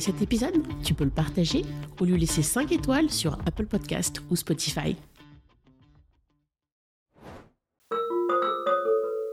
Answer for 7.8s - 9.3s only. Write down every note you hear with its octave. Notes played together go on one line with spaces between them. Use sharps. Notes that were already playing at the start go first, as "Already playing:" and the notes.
A#4 E6
F4
C5 D#6
E6
G#4
C#5 D#6
A4
B4